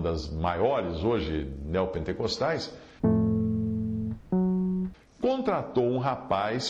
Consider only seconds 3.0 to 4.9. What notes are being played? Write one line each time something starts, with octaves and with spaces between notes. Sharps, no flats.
F2 A2 A3
F#3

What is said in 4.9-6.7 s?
contratou um rapaz